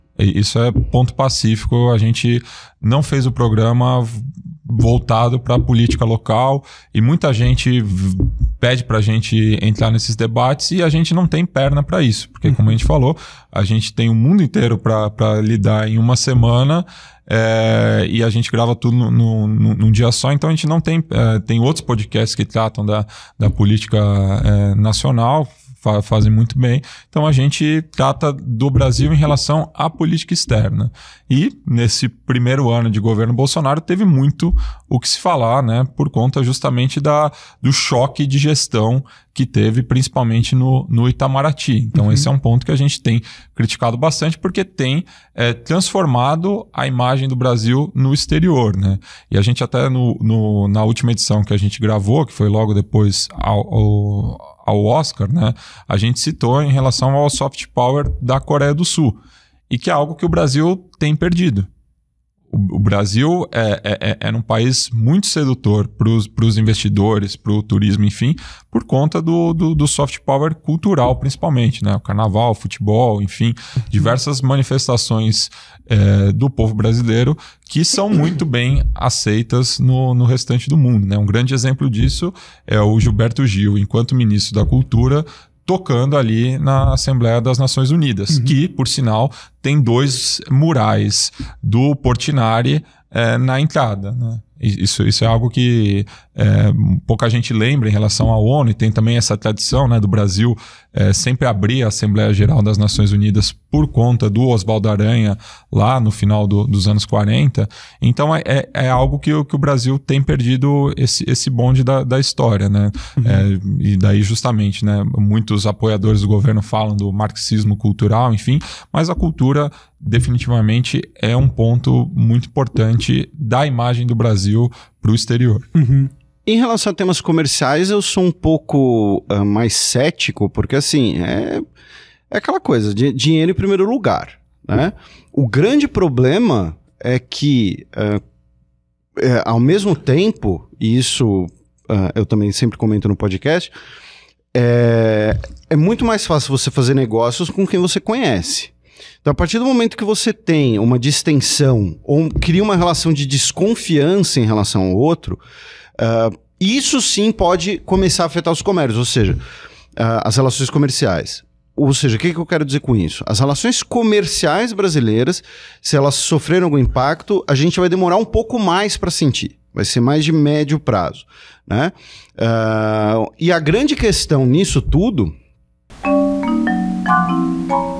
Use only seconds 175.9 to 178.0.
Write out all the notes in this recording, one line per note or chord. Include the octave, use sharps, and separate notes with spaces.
G3 C#4 D5
A#3 D#4
F#3
F3 F#5 G#5 C6 D6 F#6
C4 E4
C#5 G#5 A#5 B5 C#6